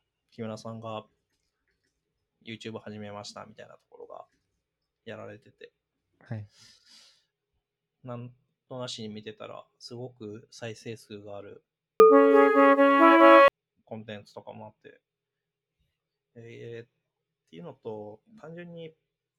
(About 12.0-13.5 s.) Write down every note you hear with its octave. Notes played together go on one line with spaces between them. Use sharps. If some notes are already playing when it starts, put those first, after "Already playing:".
Already playing: A4
C#4
G#4
C#4
C#4
E4
C#4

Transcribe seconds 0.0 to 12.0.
木村さんが YouTube 始めましたみたいなところが やられてて、はい。なんとなしに見てたら、すごく再生数がある